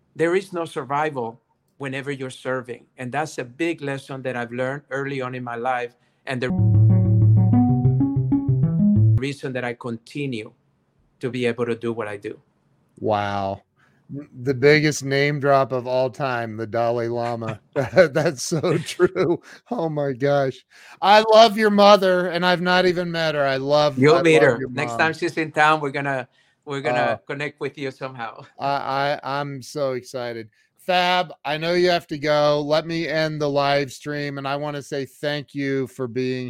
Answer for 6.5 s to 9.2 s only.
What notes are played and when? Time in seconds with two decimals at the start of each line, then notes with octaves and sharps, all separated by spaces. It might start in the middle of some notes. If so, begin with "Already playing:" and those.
Already playing: F#3
6.58 A2
6.74 A2
6.90 F#3
7.05 A2
7.22 A2
7.37 F#3
7.53 B3
7.69 C3
7.85 C3
8.00 C#4
8.16 C3
8.32 C#4
8.48 C3
8.63 E3
8.79 G#3
8.96 A2